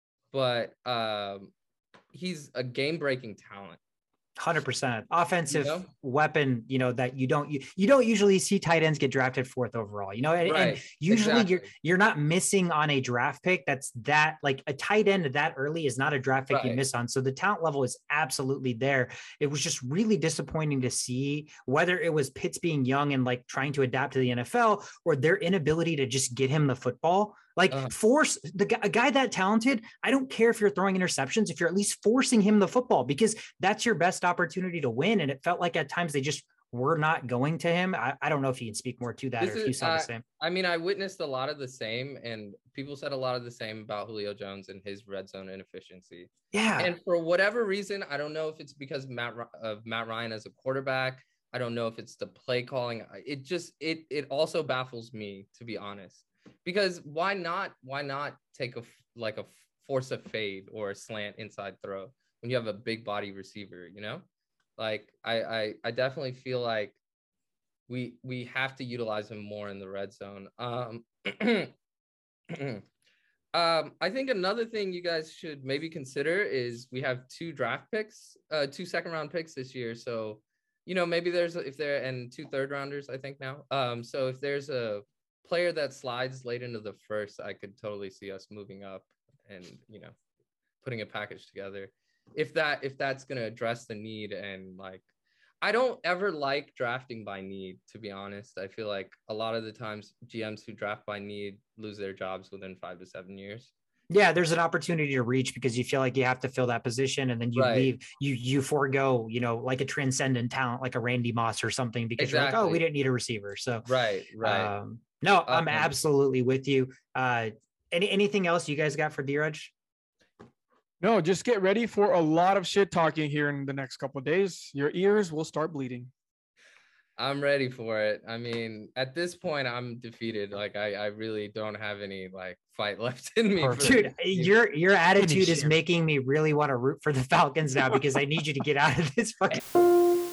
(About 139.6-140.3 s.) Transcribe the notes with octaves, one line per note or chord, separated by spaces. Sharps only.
F4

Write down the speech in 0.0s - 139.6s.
but um he's a game-breaking talent. Hundred percent offensive You know? weapon. You know that you don't you, you don't usually see tight ends get drafted fourth overall. You know, and, and Right, usually you're you're not missing on a draft pick that's that like a tight end that early is not a draft pick you miss on. So the talent level is absolutely there. It was just really disappointing to see whether it was Pitts being young and like trying to adapt to the NFL or their inability to just get him the football. Like Uh-huh. force the guy, a guy that talented. I don't care if you're throwing interceptions, if you're at least forcing him the football because that's your best opportunity to win. And it felt like at times they just were not going to him. I, I don't know if you can speak more to that or if you saw the uh, same. I mean, I witnessed a lot of the same, and people said a lot of the same about Julio Jones and his red zone inefficiency. Yeah. And for whatever reason, I don't know if it's because Matt of Matt Ryan as a quarterback. I don't know if it's the play calling. It just it it also baffles me to be honest. Because why not why not take a like a force a fade or a slant inside throw when you have a big body receiver, you know? Like I I I definitely feel like we we have to utilize him more in the red zone. Um Um, I think another thing you guys should maybe consider is we have two draft picks, uh, two second round picks this year. So, you know, maybe there's if there and two third rounders, I think now. Um, so if there's a player that slides late into the first, I could totally see us moving up and you know, putting a package together. If that if that's gonna address the need and like I don't ever like drafting by need, to be honest. I feel like a lot of the times GMs who draft by need lose their jobs within five to seven years. yeah, there's an opportunity to reach because you feel like you have to fill that position and then you Right. leave, you you forego, you know, like a transcendent talent like a Randy Moss or something because you're like, oh, we didn't need a receiver. So Right, right. um no, I'm absolutely with you. Uh any anything else you guys got for Dheeraj? No, just get ready for a lot of shit talking here in the next couple of days. Your ears will start bleeding. I'm ready for it. I mean, at this point, I'm defeated. Like, I, I really don't have any like fight left in me. for- Dude, your your attitude is making me really want to root for the Falcons now because I need you to get out of this fucking.